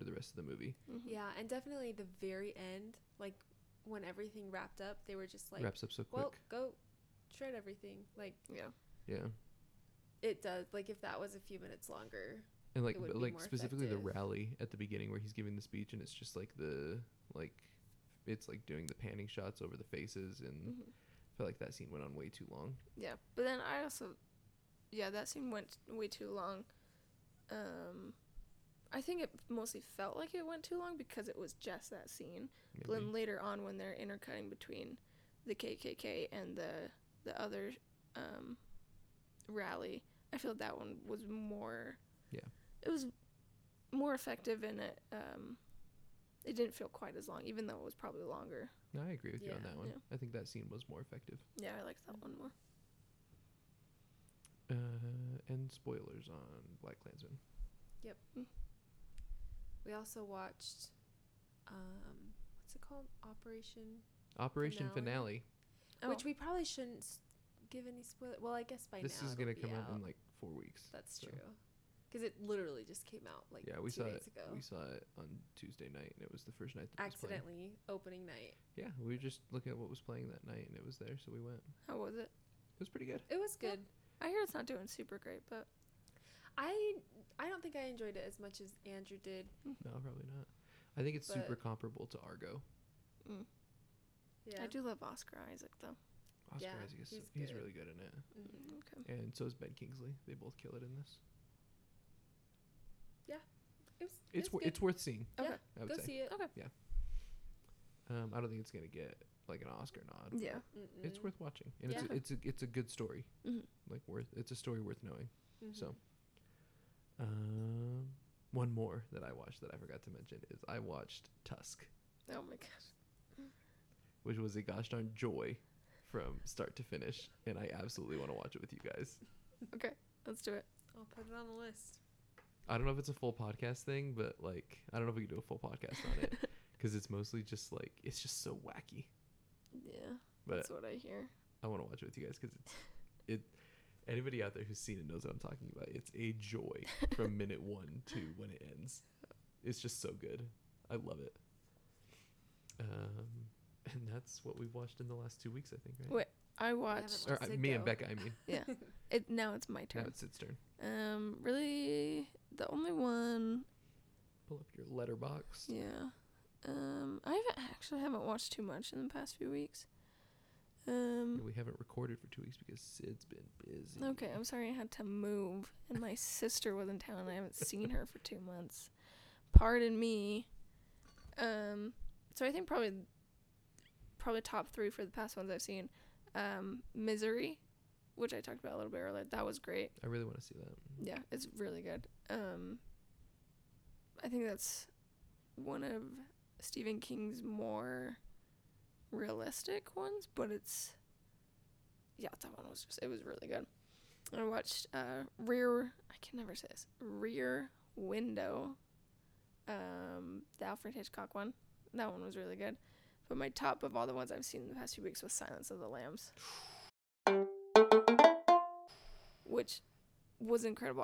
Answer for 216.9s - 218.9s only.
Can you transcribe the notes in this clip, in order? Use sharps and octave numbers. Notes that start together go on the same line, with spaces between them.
G3
A3
A3
A#3
D4
E4
F4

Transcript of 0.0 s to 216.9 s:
to the rest of the movie. Mhm. Yeah, and definitely the very end, like when everything wrapped up, they were just like, Wraps up so quick. "Well, go shred everything." Like Yeah. yeah. it does. Like if that was a few minutes longer. And like it would but, be like more specifically the rally at the beginning where he's giving the speech and it's just like the like it's like doing the panning shots over the faces and Mhm. I felt like that scene went on way too long. Yeah. But then I also, yeah, that scene went way too long. Um, I think it mostly felt like it went too long because it was just that scene. But then later on, when they're intercutting between the KKK and the the other um, rally, I feel that one was more. Yeah. It was more effective and it um, it didn't feel quite as long, even though it was probably longer. No, I agree with you on that one. Yeah. I think that scene was more effective. Yeah, I liked that one more. Uh, and spoilers on BlacKkKlansman. Yep. We also watched, um, what's it called? Operation, Operation Finale? Finale. Oh, which we probably shouldn't s- give any spoiler. Well, I guess by This now is it'll gonna be come out in out. like four weeks. That's so- true. Because it literally just came out like yeah, we two saw days it. ago. We saw it on Tuesday night, and it was the first night that it was playing. Accidentally opening night. Yeah, we were just looking at what was playing that night, and it was there, so we went. how was it? It was pretty good. It was Yeah. good. I hear it's not doing super great, but I I don't think I enjoyed it as much as Andrew did. No, probably not. I think it's super comparable to Argo. mm. Yeah. I do love Oscar Isaac though. Oscar Yeah, Isaac is he's he's really good in it, Mhm. Mm, Okay. and so is Ben Kingsley. They both kill it in this. It was. It's It's wor- good. it's worth seeing. yeah. Okay. I would Go say. see it. Okay. Yeah. Um, I don't think it's gonna get like an Oscar nod. but Yeah. it's Mm-mm. worth watching, and Yeah. it's a, it's a it's a good story. hmm Like worth it's a story worth knowing. Mhm. So, um, one more that I watched that I forgot to mention is I watched Tusk, Oh my gosh. which was a gosh darn joy from start to finish, and I absolutely want to watch it with you guys. Okay, let's do it. I'll put it on the list. I don't know if it's a full podcast thing, but like I don't know if we can do a full podcast on it because it's mostly just like it's just so wacky. Yeah, But that's what I hear. I want to watch it with you guys because it's it. Anybody out there who's seen it knows what I'm talking about. It's a joy from minute one to when it ends. It's just so good. I love it. Um, and that's what we've watched in the last two weeks, I think. Right? Wait, I haven't watched. or uh, it me and. Becca. I mean, Yeah, it now it's my turn. now it's its turn. Um, really, the only one. Pull up your Letterboxd. Yeah. Um, I haven't actually haven't watched too much in the past few weeks. Um. We haven't recorded for two weeks because Sid's been busy. Okay, I'm sorry I had to move, and my sister was in town. and I haven't seen her for two months. Pardon me. Um, so I think probably, probably top three for the past ones I've seen. Um, Misery, which I talked about a little bit earlier. That was great. I really want to see that. Yeah, it's really good. Um, I think that's one of Stephen King's more realistic ones, but it's yeah, that one was just it was really good. I watched uh Rear I can never say this. Rear Window. Um the Alfred Hitchcock one. That one was really good. But my top of all the ones I've seen in the past few weeks was Silence of the Lambs.